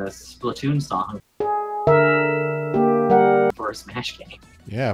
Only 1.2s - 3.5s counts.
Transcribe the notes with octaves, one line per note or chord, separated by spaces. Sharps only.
G#4
D3 A#4 E5
A#3 G4
G3 A#4 F#5